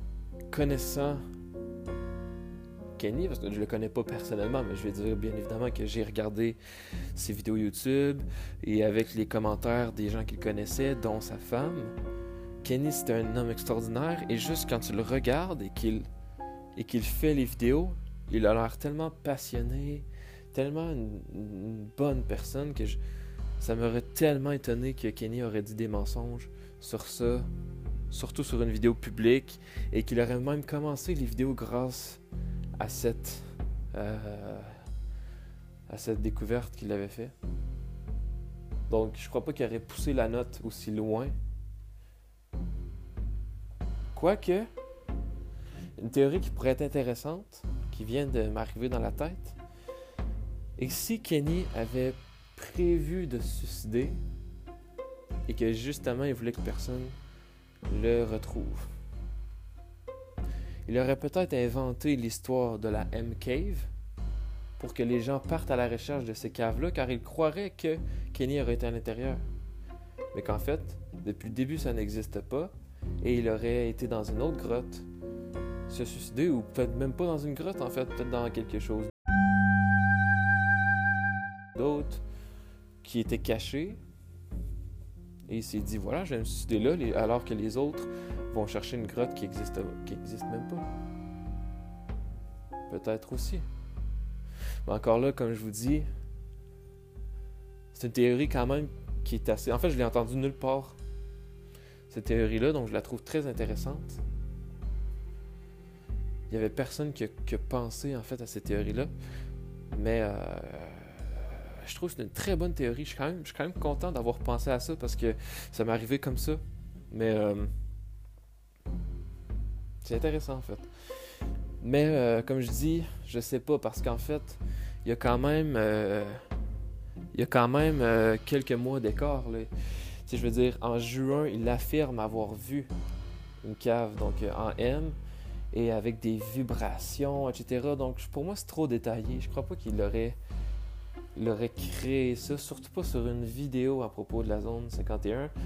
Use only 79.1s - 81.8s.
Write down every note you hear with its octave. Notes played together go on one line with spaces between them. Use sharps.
G2 G5